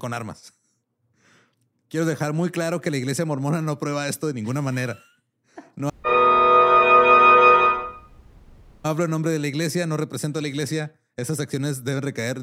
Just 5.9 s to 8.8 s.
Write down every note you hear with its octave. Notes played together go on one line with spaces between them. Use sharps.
E2 B2 A3 A#4 B5 D#6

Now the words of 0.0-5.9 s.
con armas. Quiero dejar muy claro que la iglesia mormona no prueba esto de ninguna manera. No